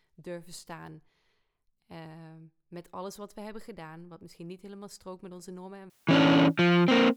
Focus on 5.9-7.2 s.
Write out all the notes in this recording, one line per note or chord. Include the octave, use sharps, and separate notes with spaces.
E3 C#4 D4
F3
A#3 C4